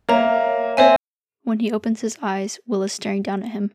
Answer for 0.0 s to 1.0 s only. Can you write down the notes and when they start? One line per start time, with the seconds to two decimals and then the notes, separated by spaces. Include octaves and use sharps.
0.09 A#3 C#5 E5 A#5
0.77 C4 C#5 E5 G#5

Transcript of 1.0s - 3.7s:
When he opens his eyes, Will is staring down at him.